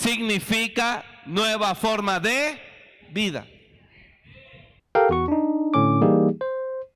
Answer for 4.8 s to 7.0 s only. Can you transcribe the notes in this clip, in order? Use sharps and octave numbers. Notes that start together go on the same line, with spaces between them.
G4 A4 A#4 F5 G5
E2 F#4 C#6
D4 D#4
A2 D3 C#4 D6
E3 G3 A#3 D#4 G4 G#4
C5